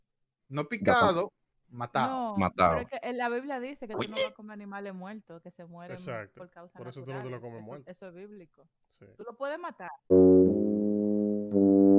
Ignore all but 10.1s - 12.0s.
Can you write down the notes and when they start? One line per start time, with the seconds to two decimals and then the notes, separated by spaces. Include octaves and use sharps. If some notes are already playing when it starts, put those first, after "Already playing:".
Already playing: F#2
10.46 G#2
11.52 G2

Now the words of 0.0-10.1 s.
no picado, matado. No, Matado. pero es que la Biblia dice que tú no vas a comer animales muertos, que se mueren Exacto. por causa Por eso tú no te lo comes Eso- muerto. Eso es bíblico. Sí, Tú lo puedes matar,